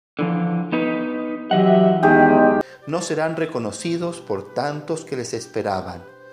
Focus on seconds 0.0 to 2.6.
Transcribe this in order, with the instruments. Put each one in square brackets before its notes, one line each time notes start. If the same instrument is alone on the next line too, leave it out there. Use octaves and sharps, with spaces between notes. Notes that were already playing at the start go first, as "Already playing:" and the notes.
[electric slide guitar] D3 E3 F3
B3 D#4 B4
[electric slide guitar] E3 D#5 F#5 [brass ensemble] F#3 G4 E5
[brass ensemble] E2 D#4 [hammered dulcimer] D#3 G#3 G4